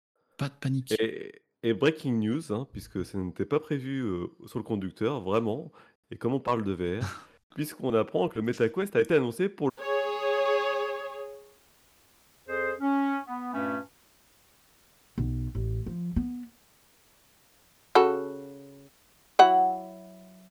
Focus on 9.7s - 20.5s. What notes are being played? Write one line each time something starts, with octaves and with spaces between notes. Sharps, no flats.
G#4 C#5
F2 G#4 C5
C#4
B3
G2 A#2 A3 C#4
B1
A1
F3
B3
C#3 F#4 A4
F#3 E4 F#5